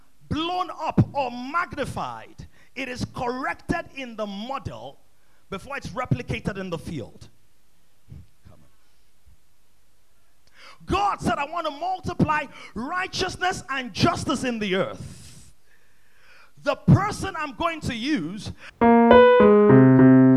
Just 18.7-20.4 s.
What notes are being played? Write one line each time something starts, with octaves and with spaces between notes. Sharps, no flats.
A#3
B4
G#3
C3
C3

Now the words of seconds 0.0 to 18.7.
blown up or magnified, it is corrected in the model before it's replicated in the field. God said, I want to multiply righteousness and justice in the earth. The person I'm going to use